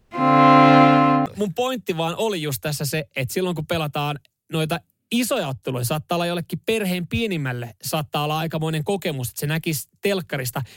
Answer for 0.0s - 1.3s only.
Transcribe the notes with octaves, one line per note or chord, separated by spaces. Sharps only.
D3 C4 F4